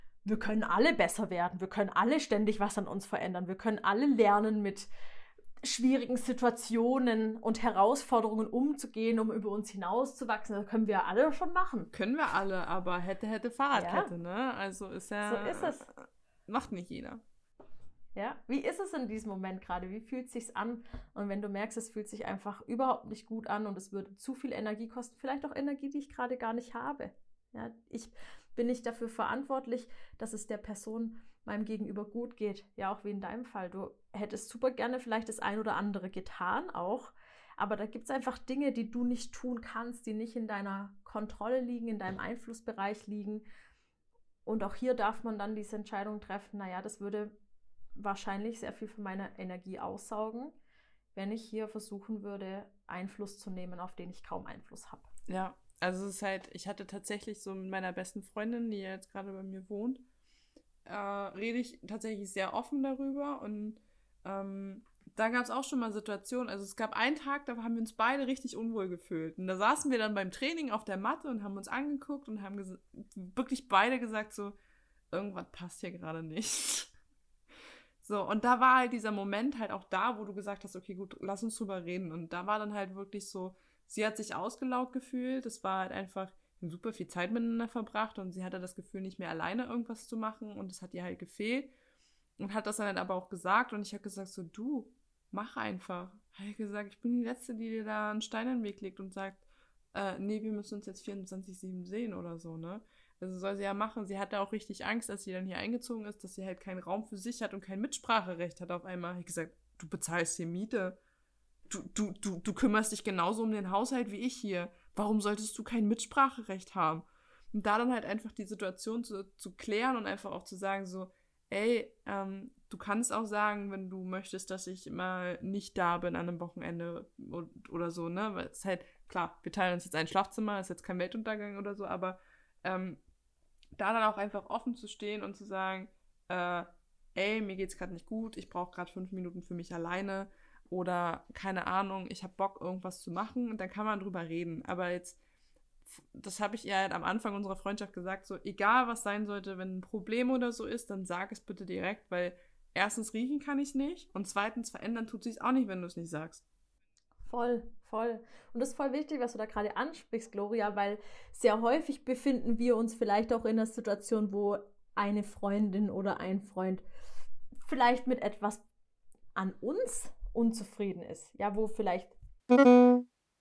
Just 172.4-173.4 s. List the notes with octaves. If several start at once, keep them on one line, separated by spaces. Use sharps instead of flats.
B3
C#4
B3